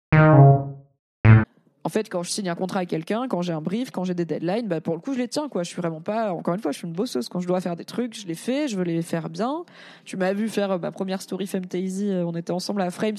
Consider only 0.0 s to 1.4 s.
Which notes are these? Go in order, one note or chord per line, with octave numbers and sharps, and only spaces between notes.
D#3
C#3
A2